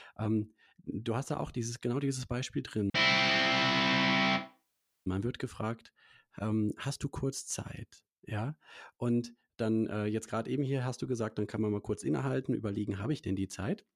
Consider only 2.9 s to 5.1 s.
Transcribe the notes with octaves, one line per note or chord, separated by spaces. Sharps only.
C4 E4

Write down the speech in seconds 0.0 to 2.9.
Ähm, du hast da auch dieses, genau dieses Beispiel drin.